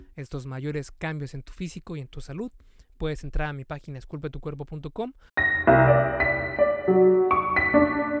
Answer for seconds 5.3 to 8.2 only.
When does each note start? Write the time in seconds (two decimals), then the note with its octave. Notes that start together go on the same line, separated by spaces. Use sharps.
5.37 A#6
5.67 C2
5.87 D5
6.20 B6
6.59 D5
6.88 F#3
7.31 C#6
7.56 B6
7.74 D4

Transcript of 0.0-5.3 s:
estos mayores cambios en tu físico y en tu salud, puedes entrar a mi página esculpetucuerpo.com